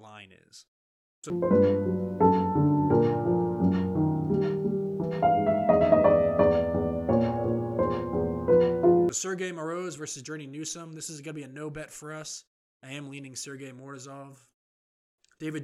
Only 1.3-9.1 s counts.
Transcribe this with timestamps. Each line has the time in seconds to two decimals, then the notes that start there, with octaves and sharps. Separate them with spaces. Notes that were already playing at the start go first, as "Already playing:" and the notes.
Already playing: F3
1.42 C5
1.51 G2 B4
1.86 F#3
2.20 F#2 A4
2.55 D3
2.90 A#2 A#4
3.25 F3
3.60 F#2
3.95 D#3
4.30 G3
4.64 G3
5.00 E3
5.22 F5
5.35 G#2
5.46 E5
5.69 E2 D#5
5.81 E5
5.92 D#5
6.04 E2 D5
6.39 E2 D5
6.74 E2
7.09 A#2 C#5
7.44 A#2
7.79 E2 C5
8.13 E2
8.48 F3 B4
8.83 F3 F4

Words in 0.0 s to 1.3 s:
line is. So